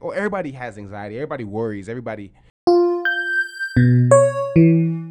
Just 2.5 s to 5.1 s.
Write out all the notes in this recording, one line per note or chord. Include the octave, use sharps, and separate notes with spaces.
F4
G6
B2
C#5
E3